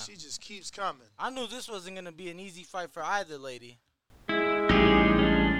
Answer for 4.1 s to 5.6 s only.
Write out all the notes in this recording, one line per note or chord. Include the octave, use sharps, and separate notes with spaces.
G#3 E4
A1 G3 D#4 G4 G#4
C#4 D4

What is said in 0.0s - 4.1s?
She just keeps coming. I knew this wasn't going to be an easy fight for either lady.